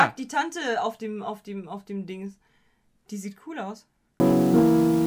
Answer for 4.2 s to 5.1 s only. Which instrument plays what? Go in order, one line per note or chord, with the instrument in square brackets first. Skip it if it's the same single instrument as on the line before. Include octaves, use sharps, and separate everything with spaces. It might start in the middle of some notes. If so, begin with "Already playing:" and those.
Already playing: [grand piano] C#3 F#3 B3 E4
E3 A#3 E4